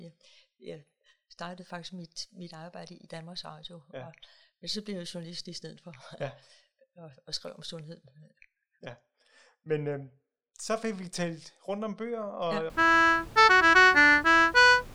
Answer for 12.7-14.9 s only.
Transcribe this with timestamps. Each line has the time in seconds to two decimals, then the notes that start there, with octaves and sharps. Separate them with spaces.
12.78 E4
13.37 A4
13.49 F#4
13.62 E4
13.75 F#4
13.96 D4
14.25 E4
14.55 B4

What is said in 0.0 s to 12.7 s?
Jeg, jeg startede faktisk mit, mit arbejde i Danmarks Radio, ja. og, men så blev jeg journalist i stedet for ja. og, og skrev om sundhed. Ja, men øh, så fik vi talt rundt om bøger, og ja.